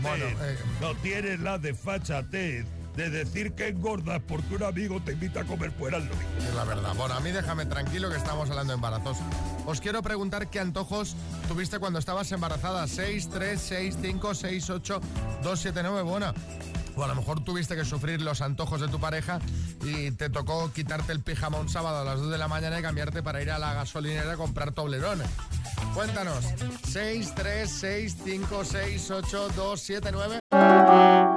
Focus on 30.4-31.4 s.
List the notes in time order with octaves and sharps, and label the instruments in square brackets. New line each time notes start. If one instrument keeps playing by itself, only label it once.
[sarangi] G3 [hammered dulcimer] C#4
[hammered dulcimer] E4
F#4
F#4
[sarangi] F#3 [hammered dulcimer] G4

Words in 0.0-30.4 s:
Bueno, eh. No tienes la desfachatez de decir que engordas porque un amigo te invita a comer fuera el domingo. Es la verdad. Bueno, a mí déjame tranquilo que estamos hablando de embarazos. Os quiero preguntar qué antojos tuviste cuando estabas embarazada. 6, 3, 6, 5, 6, 8, 2, 7, 9. Bueno. O a lo mejor tuviste que sufrir los antojos de tu pareja y te tocó quitarte el pijama un sábado a las 2 de la mañana y cambiarte para ir a la gasolinera a comprar toblerones. Cuéntanos. 6, 3, 6, 5, 6, 8, 2, 7, 9.